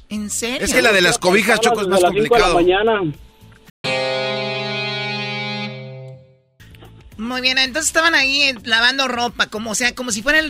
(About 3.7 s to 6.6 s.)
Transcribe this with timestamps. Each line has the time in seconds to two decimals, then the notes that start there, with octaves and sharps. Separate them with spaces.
3.85 C3 G#3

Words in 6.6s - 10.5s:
Muy bien, entonces estaban ahí eh, lavando ropa, como o sea, como si fuera el